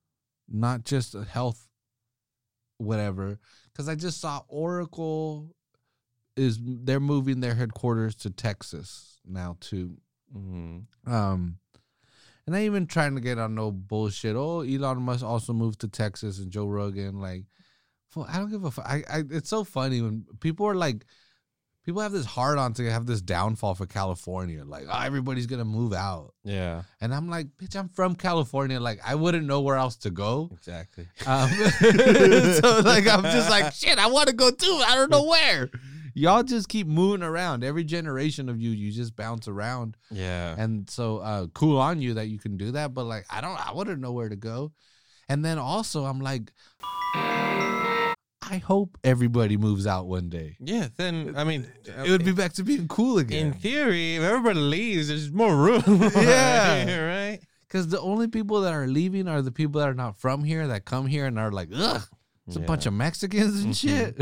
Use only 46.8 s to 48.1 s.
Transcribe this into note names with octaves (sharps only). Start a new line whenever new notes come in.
B5 D6
B6
D#3 G3 A#3
C7
E6 B6 C7
F2 A#4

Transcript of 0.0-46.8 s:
not just a health, whatever. Because I just saw Oracle is they're moving their headquarters to Texas now too. Mhm. Um, and they even trying to get on no bullshit. Oh, Elon Musk also moved to Texas and Joe Rogan. Like, I don't give a fuck. I, I, it's so funny when people are like, people have this hard on to have this downfall for California. Like, oh, everybody's gonna move out, Yeah, and I'm like, bitch, I'm from California. Like, I wouldn't know where else to go. exactly. Um, so like, I'm just like, shit, I want to go too. I don't know where. Y'all just keep moving around. Every generation of you, you just bounce around. Yeah. And so uh cool on you that you can do that, but like I don't I wouldn't know where to go. And then also I'm like